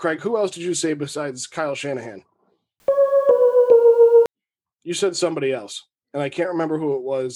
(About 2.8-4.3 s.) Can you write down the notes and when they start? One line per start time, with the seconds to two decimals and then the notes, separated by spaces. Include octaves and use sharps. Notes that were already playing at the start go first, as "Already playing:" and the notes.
2.88 C#5
3.29 B4
3.70 A#4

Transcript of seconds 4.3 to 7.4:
You said somebody else, and I can't remember who it was.